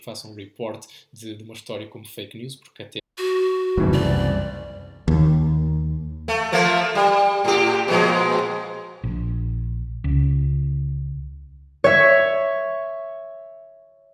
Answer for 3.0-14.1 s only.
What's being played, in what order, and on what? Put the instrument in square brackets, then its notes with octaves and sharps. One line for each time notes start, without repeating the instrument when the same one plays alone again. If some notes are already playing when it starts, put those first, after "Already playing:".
[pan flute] F#4
[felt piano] F#1 E3 [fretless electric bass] C2 F2 G#2
[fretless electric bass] C2 [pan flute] D5
[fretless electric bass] D#2
[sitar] A3
F3 A3 A#3
G3
A2 G4
A#2 F3 G#3
[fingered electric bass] A#1
C#2
[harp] C#5 E5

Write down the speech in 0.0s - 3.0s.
façam um report de, de uma história como fake news, porque até